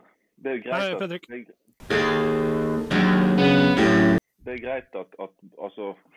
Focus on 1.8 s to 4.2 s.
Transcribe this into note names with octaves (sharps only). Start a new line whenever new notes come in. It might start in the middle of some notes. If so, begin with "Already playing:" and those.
D#2 G#4 A4 F5
D#2 F#3 G#3 D4
C#3 B3
F#2 A2 C#4 D4 G4